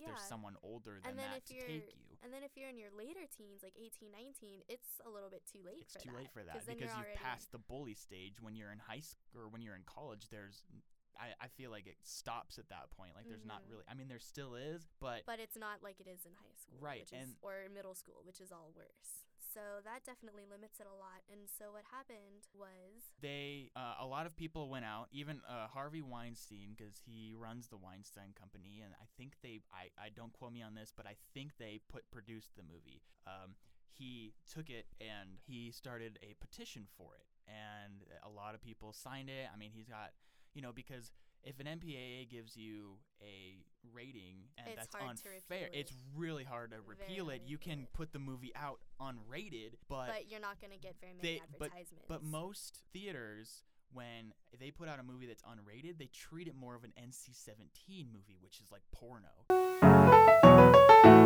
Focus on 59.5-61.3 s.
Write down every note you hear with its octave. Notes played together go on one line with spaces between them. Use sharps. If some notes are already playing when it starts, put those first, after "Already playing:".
Already playing: F#4
F#2 C#3 F#3 A3
B4
A4
E5
E2 B2 F#3 C#5
B4
C#5
A4
A2 E3 A3 F#4